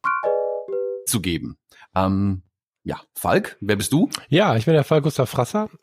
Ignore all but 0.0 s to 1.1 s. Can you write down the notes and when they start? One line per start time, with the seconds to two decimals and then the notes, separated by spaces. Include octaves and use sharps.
0.04 C6 C#6 F6 F#6 D7
0.23 G#4 B4 D5 D#5 G#5
0.68 G4 B4